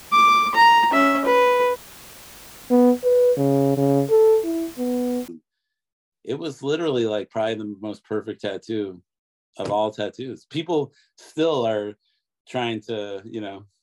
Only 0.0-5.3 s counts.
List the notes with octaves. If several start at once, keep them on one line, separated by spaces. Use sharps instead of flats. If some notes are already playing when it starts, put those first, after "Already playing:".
D6
A#5
C#4 E5
B4
B3
B4
C#3
C#3
A4
E4
B3